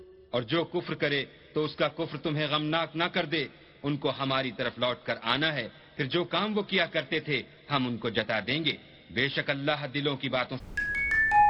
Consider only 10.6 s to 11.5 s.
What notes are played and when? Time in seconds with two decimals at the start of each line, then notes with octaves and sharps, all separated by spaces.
10.77 G#6
10.95 C#7
11.11 A6
11.31 G#5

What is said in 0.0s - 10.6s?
اور جو کفر کرے تو اس کا کفر تمہیں غمناک نہ کر دے ان کو ہماری طرف لوٹ کر آنا ہے۔ پھر جو کام وہ کیا کرتے تھے ہم ان کو جتا دیں گے۔ بے شک اللہ دلوں کی باتوں